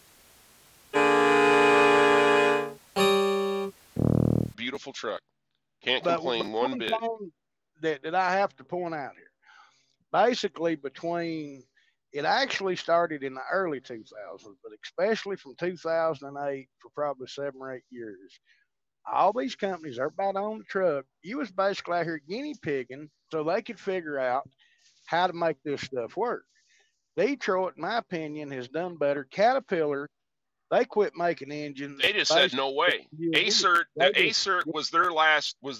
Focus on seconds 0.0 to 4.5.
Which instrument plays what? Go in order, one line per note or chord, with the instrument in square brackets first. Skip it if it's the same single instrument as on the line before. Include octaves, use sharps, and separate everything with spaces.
[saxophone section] D3 A#3 D4 G#4
[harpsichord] G3 C#5 D5 D#6
[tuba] D#1